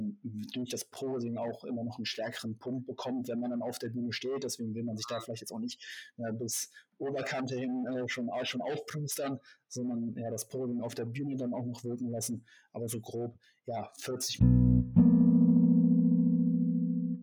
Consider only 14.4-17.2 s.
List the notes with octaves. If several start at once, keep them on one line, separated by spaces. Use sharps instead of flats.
B1 B3
F3 G#3 A#3 B3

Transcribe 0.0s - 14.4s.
man durch das Posing auch immer noch einen stärkeren Punkt bekommt, wenn man dann auf der Bühne steht. Deswegen will man sich da vielleicht jetzt auch nicht äh, bis Oberkante hin äh, schon, schon aufplustern, sondern ja, das Posing auf der Bühne dann auch noch wirken lassen. Aber so grob, ja, 40